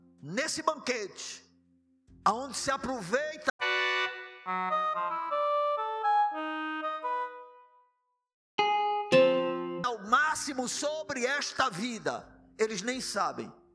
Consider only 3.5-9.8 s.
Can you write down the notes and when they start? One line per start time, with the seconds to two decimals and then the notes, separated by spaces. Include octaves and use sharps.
3.61 F#4 B4 D5 F#5 A5
4.47 F#3
4.71 D#5
4.95 F3
5.10 E4
5.31 D5
5.78 A4
6.04 G#5
6.34 D#4
6.83 D#5
7.03 B4
8.59 G#4
9.12 F3 C4 A5